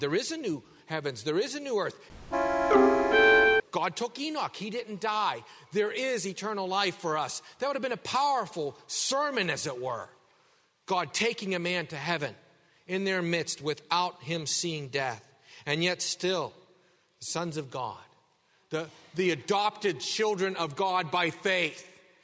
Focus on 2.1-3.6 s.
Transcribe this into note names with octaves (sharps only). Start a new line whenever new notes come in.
C#4 E4 F4
C4 G4 G#4
A4 G5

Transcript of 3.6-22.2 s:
God took Enoch, he didn't die. There is eternal life for us. That would have been a powerful sermon, as it were. God taking a man to heaven in their midst without him seeing death. And yet, still, the sons of God, the, the adopted children of God by faith,